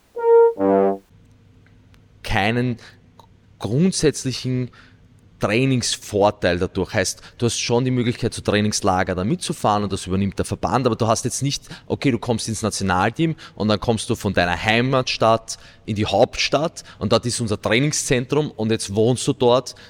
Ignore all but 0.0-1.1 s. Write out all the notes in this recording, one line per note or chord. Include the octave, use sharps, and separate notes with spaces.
A#4
G2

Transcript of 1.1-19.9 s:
keinen grundsätzlichen Trainingsvorteil dadurch. Heißt, du hast schon die Möglichkeit, zu Trainingslager da mitzufahren und das übernimmt der Verband, aber du hast jetzt nicht, okay, du kommst ins Nationalteam und dann kommst du von deiner Heimatstadt in die Hauptstadt und dort ist unser Trainingszentrum und jetzt wohnst du dort